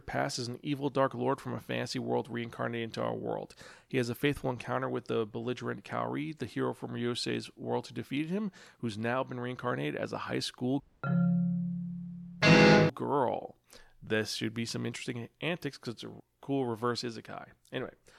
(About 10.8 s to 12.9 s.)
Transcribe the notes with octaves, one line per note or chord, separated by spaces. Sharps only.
C#3 F3
G#1 C3 D#3 E3 G#3